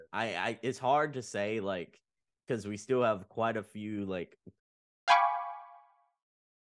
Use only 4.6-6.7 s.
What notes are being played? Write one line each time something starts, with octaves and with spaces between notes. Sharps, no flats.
F5 G5 G#5 B5 C#6 D6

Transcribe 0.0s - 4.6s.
I, I, it's hard to say, like, because we still have quite a few, like,